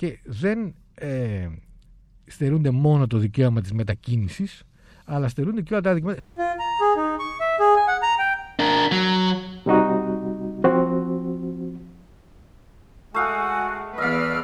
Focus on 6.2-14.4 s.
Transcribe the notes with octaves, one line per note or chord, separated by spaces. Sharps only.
F4
A#5
G#4
D#4
C#6
E5
G#4
G#5
F#5
A#5
G5
D4 A#4
F#3
C3 G3 D#4 F#4
F3 C4 F#4
G#3 A3 F#4 F5 F#5 G#5 D#6
E2 B4 D5 D#5 F5 E6 F6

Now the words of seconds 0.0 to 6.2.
και δεν ε, στερούνται μόνο το δικαίωμα της μετακίνησης, αλλά στερούνται και όλα τα δικαιώματα.